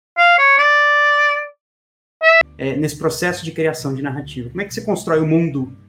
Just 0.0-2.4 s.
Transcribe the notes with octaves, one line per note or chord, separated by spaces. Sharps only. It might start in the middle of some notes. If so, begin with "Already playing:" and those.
F5
C#5
D5
E5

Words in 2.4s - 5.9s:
é, nesse processo de criação de narrativa? Como é que você constrói o mundo